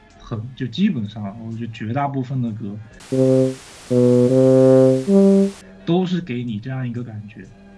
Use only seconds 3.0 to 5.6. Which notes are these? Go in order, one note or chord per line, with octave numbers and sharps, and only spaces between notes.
C3
B2
C3
G3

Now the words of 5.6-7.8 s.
都是给你这样一个感觉，